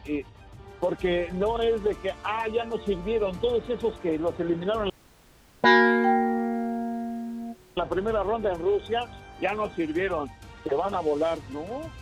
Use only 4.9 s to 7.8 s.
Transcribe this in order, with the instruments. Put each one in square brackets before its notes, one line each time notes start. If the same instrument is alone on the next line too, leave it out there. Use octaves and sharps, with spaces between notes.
[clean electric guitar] A#3 [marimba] F#4 G#5 B5
[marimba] G5